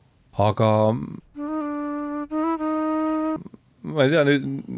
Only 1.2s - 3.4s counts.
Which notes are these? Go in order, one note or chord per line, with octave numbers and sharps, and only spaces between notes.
D4
D#4
D4
D#4
E4
D#4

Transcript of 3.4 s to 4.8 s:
ma ei tea, nüüd,